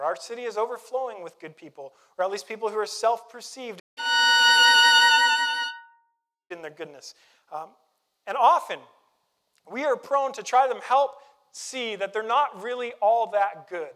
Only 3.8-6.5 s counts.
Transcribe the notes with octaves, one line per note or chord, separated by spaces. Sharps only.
A#5 F#6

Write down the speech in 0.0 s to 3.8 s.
Our city is overflowing with good people, or at least people who are self perceived